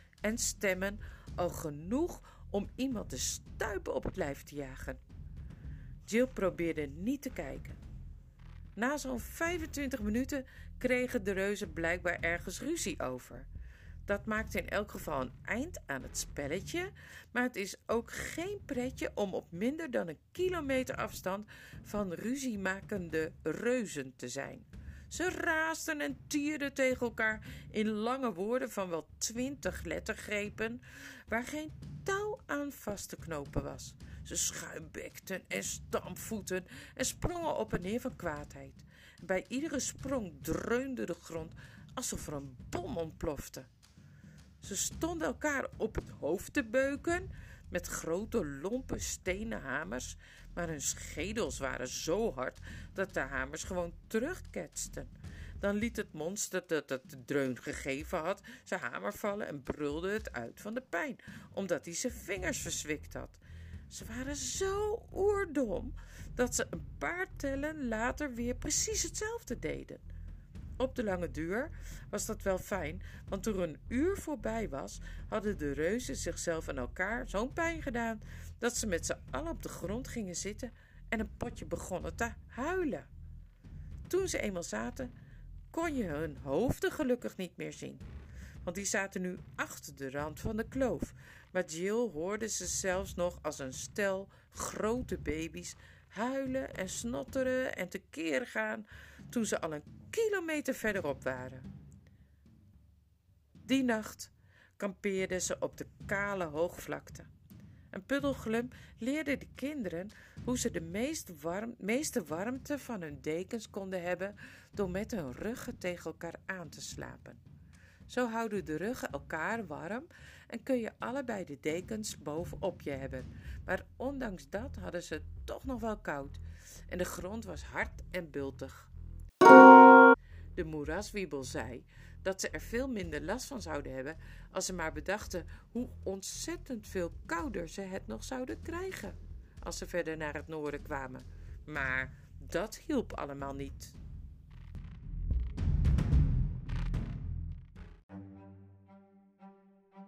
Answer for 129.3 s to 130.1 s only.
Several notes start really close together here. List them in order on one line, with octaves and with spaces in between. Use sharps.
F#4 A#4 C4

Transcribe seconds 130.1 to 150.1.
De moeraswiebel zei dat ze er veel minder last van zouden hebben als ze maar bedachten hoe ontzettend veel kouder ze het nog zouden krijgen als ze verder naar het noorden kwamen. Maar dat hielp allemaal niet.